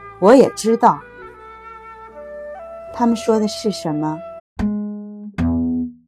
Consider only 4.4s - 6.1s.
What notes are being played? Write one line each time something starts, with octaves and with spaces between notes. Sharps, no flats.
G#3
E2